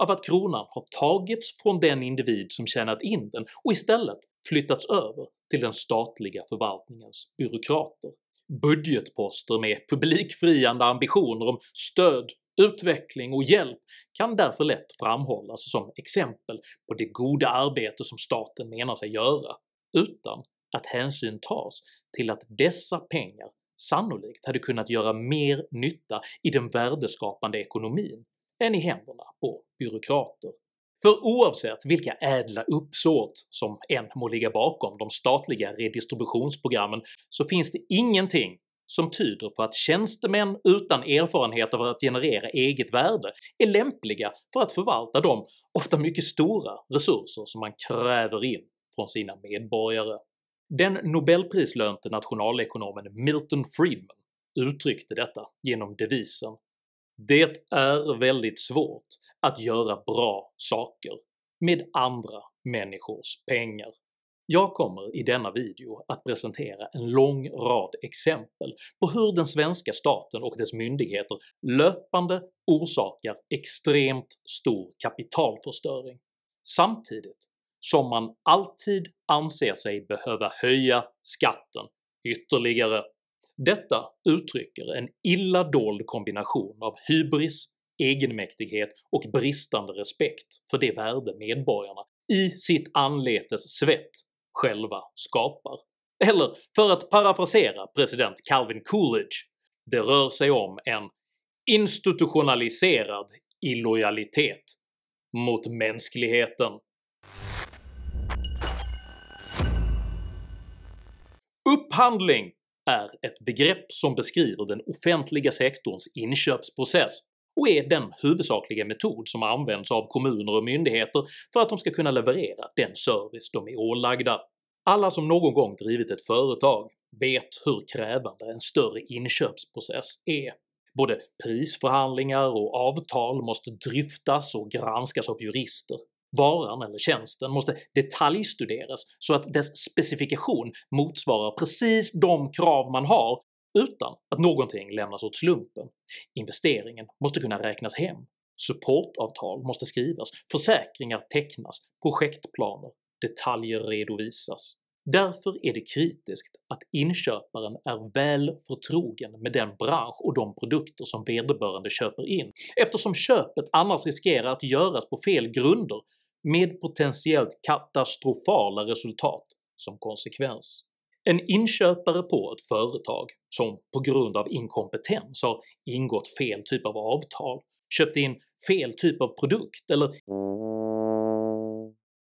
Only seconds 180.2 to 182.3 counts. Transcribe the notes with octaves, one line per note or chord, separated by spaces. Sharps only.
G2
A2